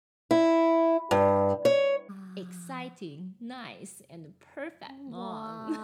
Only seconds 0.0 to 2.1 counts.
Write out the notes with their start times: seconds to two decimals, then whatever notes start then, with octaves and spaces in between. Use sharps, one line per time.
0.31 E4
1.11 G2
1.65 C#5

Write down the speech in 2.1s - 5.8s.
exciting, nice and perfect 哇